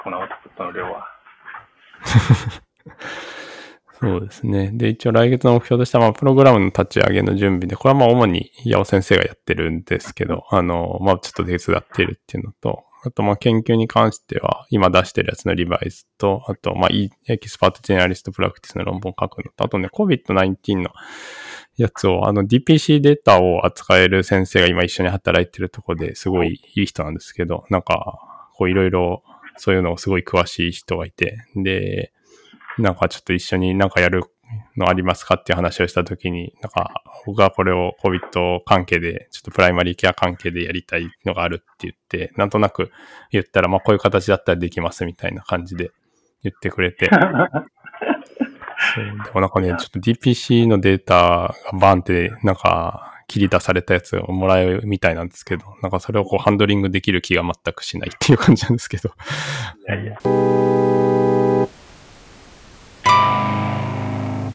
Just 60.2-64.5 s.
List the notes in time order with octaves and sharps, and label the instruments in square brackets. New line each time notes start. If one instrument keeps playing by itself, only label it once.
[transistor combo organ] B2 G3 D#4 G4 G#4 B4
[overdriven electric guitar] G#2 C3 [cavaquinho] B5 D6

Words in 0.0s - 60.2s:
このアウトプットの量は。そうですね。で、一応来月の目標としては、まあ、プログラムの立ち上げの準備で、これはまあ、主に、八尾先生がやってるんですけど、あの、まあ、ちょっと手伝っているっていうのと、あと、まあ、研究に関しては、今出してるやつのリバイスと、あと、まあ、expert generalist practice の論文を書くのと、あとね、COVID-19 の やつを、あの、DPC データを扱える先生が今一緒に働いてるところですごいい。い人なんですけど、なんか、こういろいろ、そういうのをすごい詳しい人がいて、で、なんかちょっと一緒になんかやる のありますかっていう話をしたときに、なんか僕はこれを COVID 関係で、ちょっとプライマリーケア関係でやりたいのがあるって言って、なんとなく 言ったら、まあこういう形だったらできますみたいな感じで言ってくれて、でもなんかね、ちょっと DPC のデータがバーンって、なんか切り出されたやつをもらえるみたいなんですけど、なんかそれをこうハンドリングできる気が全くしないっていう感じなんですけど、いやいや。